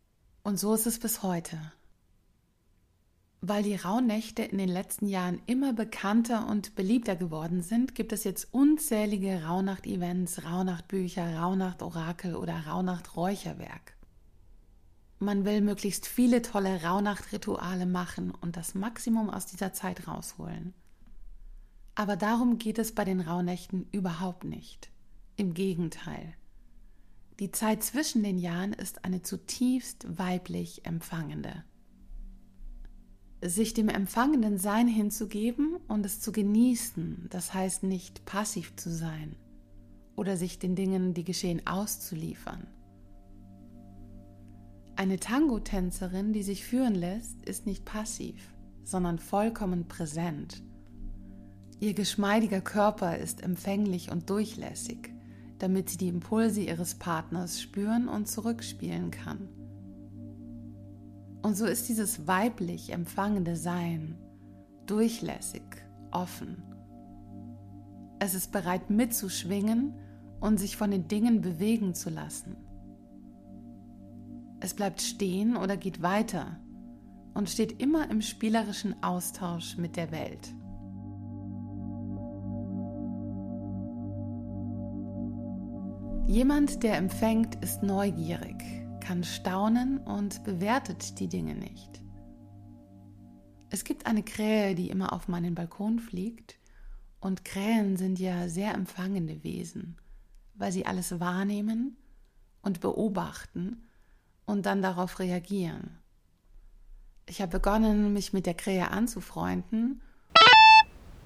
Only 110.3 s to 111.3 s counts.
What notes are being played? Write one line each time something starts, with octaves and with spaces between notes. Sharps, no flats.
E5
A4
B4
A5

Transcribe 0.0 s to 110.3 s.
Und so ist es bis heute. Weil die Rauhnächte in den letzten Jahren immer bekannter und beliebter geworden sind, gibt es jetzt unzählige Rauhnacht-Events, Rauhnacht-Bücher, Rauhnacht-Orakel oder Rauhnacht-Räucherwerk. Man will möglichst viele tolle Rauhnacht-Rituale machen und das Maximum aus dieser Zeit rausholen. Aber darum geht es bei den Rauhnächten überhaupt nicht. Im Gegenteil. Die Zeit zwischen den Jahren ist eine zutiefst weiblich empfangende sich dem empfangenden Sein hinzugeben und es zu genießen, das heißt nicht passiv zu sein oder sich den Dingen, die geschehen, auszuliefern. Eine Tango-Tänzerin, die sich führen lässt, ist nicht passiv, sondern vollkommen präsent. Ihr geschmeidiger Körper ist empfänglich und durchlässig, damit sie die Impulse ihres Partners spüren und zurückspielen kann. Und so ist dieses weiblich empfangende Sein durchlässig, offen. Es ist bereit mitzuschwingen und sich von den Dingen bewegen zu lassen. Es bleibt stehen oder geht weiter und steht immer im spielerischen Austausch mit der Welt. Jemand, der empfängt, ist neugierig, kann staunen und bewertet die Dinge nicht. Es gibt eine Krähe, die immer auf meinen Balkon fliegt, und Krähen sind ja sehr empfangende Wesen, weil sie alles wahrnehmen und beobachten und dann darauf reagieren. Ich habe begonnen, mich mit der Krähe anzufreunden